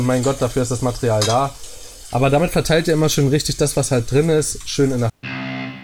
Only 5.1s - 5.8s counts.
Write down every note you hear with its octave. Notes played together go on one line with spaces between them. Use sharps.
C2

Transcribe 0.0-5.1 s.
Mein Gott, dafür ist das Material da. Aber damit verteilt ihr immer schön richtig das, was halt drin ist, schön in der